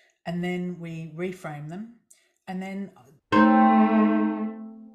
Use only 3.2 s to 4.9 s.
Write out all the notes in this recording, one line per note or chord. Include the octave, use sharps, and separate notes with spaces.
A3 C4 D#4